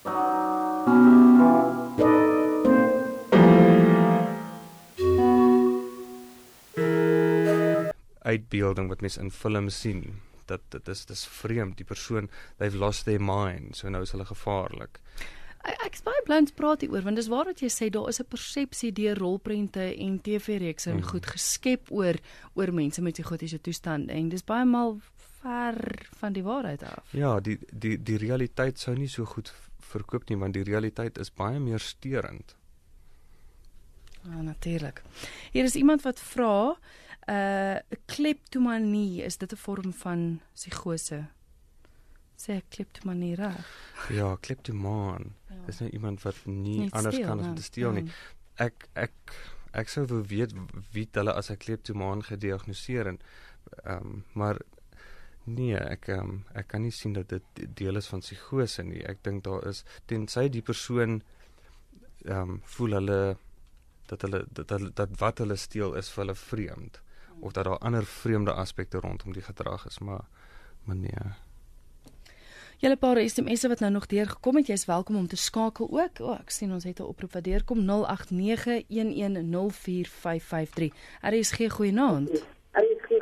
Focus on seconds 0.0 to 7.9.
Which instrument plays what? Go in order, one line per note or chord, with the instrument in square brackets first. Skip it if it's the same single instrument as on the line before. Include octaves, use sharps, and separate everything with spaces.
[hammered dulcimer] F#3 D#4 D5
[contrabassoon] B2 [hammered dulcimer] C#4
[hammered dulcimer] G4 E5
E3 F4
[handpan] D#4 A4 B4 D5 D#5
A#3 C4 C5
[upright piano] E3 F3 G3 A3 A#3
[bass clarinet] F2 [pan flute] F#4
[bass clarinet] B3
[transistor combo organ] E3 [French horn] G#4 [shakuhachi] A#4
[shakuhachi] D#5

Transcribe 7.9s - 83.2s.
uitbeelding wat mense in films sien dat dit is dis vreemd die persoon they've lost their mind so nou is hulle gevaarlik Ek ek baie bly praat hieroor want dis waar wat jy sê daar is 'n persepsie deur rolprente en TV-reekse en mm. goed geskep oor oor mense met psigotiese toestande en dis baie maal ver van die waarheid af. Ja, die die die realiteit sou nie so goed verkoop nie want die realiteit is baie meer steurend. Ja, natuurlik. Hier is iemand wat vra, uh kleptomanie, is dit 'n vorm van psigose? Sê kleptomanie reg? Ja, kleptomaan. Ja. Dis nou iemand wat nie Niet anders steel, kan as om te steel nie. Ja. Ek ek ek sou wou weet wie hulle as 'n kleptomaan gediagnoseer en ehm um, maar nee, ek um, ek kan nie sien dat dit deel is van psigose nie. Ek dink daar is tensy die persoon ehm um, voel hulle dat hulle dat, dat dat wat hulle steel is vir hulle vreemd of dat daar ander vreemde aspekte rondom die gedrag is, maar maar nee. Julle paar SMS'e wat nou nog deurgekom het, jy's welkom om te skakel ook. O, oh, ek sien ons het 'n oproep wat deurkom 0891104553. Er is geen goeie naam.